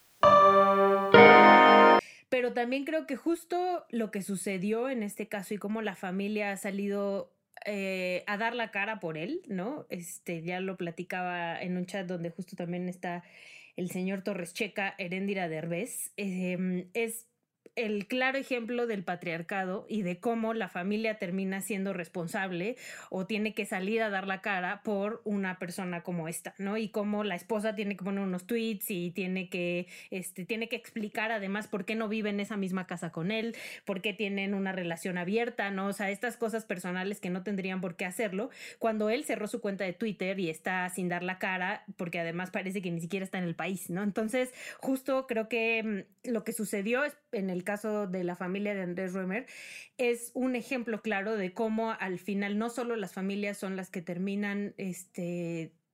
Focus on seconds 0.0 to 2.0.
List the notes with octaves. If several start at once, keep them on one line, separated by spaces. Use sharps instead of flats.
G3 D5
G#3 C4 D#4 F4 A#4 D5 F#5 C6